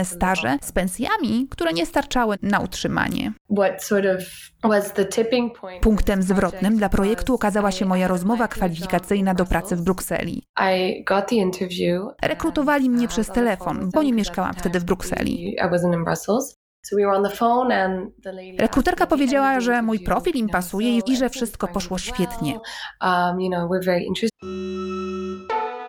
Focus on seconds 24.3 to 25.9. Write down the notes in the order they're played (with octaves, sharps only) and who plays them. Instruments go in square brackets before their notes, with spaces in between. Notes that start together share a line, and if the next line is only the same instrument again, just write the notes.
[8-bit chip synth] E2 G3 F#4 [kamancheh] E6
[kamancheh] B3 [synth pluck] A4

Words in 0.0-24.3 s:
staże z pensjami, które nie starczały na utrzymanie. Punktem zwrotnym dla projektu okazała się moja rozmowa kwalifikacyjna do pracy w Brukseli. Rekrutowali mnie przez telefon, bo nie mieszkałam wtedy w Brukseli. Rekruterka powiedziała, że mój profil im pasuje i że wszystko poszło świetnie.